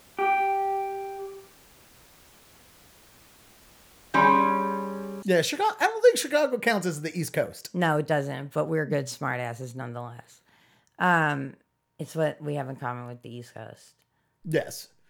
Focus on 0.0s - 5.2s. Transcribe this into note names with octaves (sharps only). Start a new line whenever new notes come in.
G4
G3 C#4 G#4 D5 C6 G6